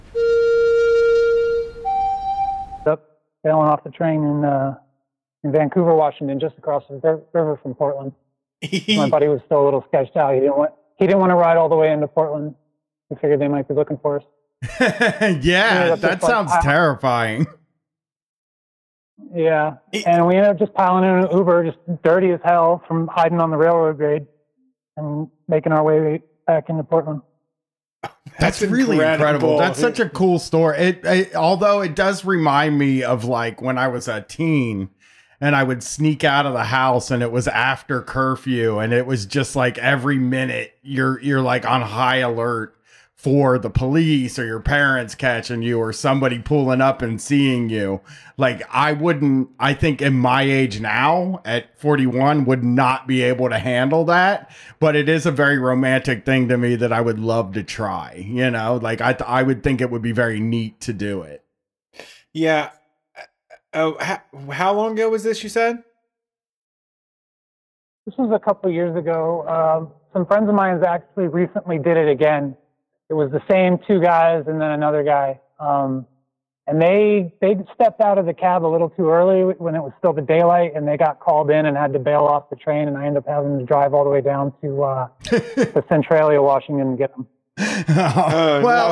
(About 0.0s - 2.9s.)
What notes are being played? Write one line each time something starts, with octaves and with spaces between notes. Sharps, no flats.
A#4
G5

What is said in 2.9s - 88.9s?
up sailing off the train in uh, in Vancouver, Washington, just across the river from Portland. My buddy was still a little sketched out. He didn't want he didn't want to ride all the way into Portland. He figured they might be looking for us. yeah, that just like- sounds I- terrifying. Yeah, and we ended up just piling in an Uber, just dirty as hell from hiding on the railroad grade, and making our way back into Portland. That's, really incredible. That's such a cool story. It, it although it does remind me of like when I was a teen and I would sneak out of the house and it was after curfew and it was just like every minute you're you're like on high alert for the police or your parents catching you or somebody pulling up and seeing you. Like I wouldn't I think in my age now at 41 would not be able to handle that, but it is a very romantic thing to me that I would love to try, you know? Like I I would think it would be very neat to do it. Yeah. Oh, how, how long ago was this? You said. This was a couple of years ago. Um, some friends of mine actually recently did it again. It was the same two guys and then another guy. Um, and they they stepped out of the cab a little too early when it was still the daylight, and they got called in and had to bail off the train. And I ended up having to drive all the way down to uh, to Centralia, Washington, and get them. well,